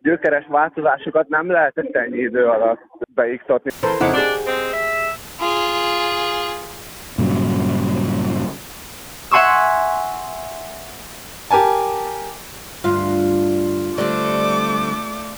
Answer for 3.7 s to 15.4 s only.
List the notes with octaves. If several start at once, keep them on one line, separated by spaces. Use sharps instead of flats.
E3 A4 A#4 C5
F2 C#3 D#4 E4 F#5 D6
D4 G4 G#4
G#3 C4
E5
F4 G#4
G2 A#2 C#3 F#3
E5 F#5 G#5 C6 C#6 E6
G4 A#4 G#5 A5
D2 G2 F4 F5
D3 G3 A3 C4 D5 D6